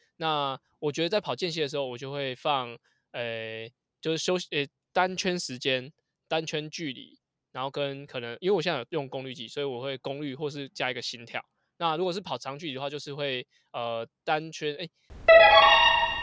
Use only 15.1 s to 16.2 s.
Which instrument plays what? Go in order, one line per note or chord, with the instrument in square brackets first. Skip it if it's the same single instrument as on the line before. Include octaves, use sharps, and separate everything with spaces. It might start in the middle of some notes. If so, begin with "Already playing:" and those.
[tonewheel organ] E5
G#5
C#6
A#5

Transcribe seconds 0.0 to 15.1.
那我觉得在跑间歇的时候，我就会放呃就是休息呃单圈时间、单圈距离，然后跟可能因为我现在有用功率计，所以我会功率或是加一个心跳。那如果是跑长距离的话，就是会呃单圈哎